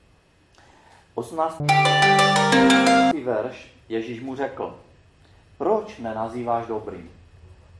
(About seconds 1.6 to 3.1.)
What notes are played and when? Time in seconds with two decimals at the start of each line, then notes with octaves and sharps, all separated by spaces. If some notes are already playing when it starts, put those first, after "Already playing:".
Already playing: D3
1.69 G4
1.85 D5
2.02 G3 G4
2.19 D5
2.36 A#4
2.52 A#3 C4
2.70 A#3
2.87 F5